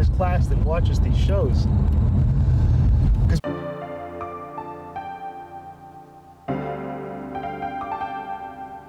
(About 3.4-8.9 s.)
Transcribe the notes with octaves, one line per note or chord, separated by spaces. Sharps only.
F2 D3 F3 D5
F5
D6
A5
G5
D2 D3 G3 C4 F5
G5
F5
G5
D6
A5
G5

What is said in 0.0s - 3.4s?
his class that watches these shows. Because